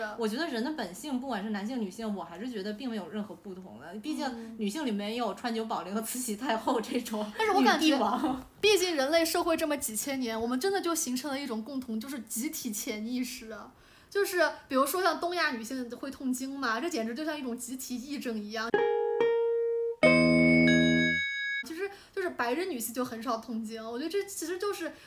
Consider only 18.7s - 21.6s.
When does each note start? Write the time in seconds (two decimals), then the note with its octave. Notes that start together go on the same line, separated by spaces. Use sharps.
18.74 G#4 A#4
19.21 A#4
20.03 E2 C5 D#5 C#7
20.68 G#6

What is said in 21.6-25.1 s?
其实就是白人女性就很少痛经，我觉得这其实就是